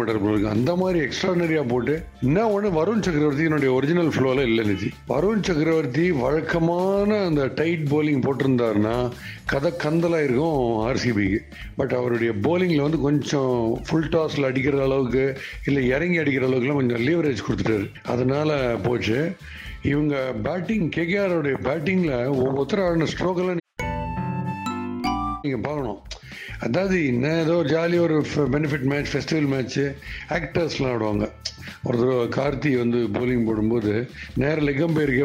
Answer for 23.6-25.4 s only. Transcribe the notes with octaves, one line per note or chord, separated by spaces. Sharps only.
A#1 E2 B4 D5 A5 C#7
G2 C3 F3 F#3
A5
B3 F4 E6
A#1 G#3 D4 F#5 G5 B5 D6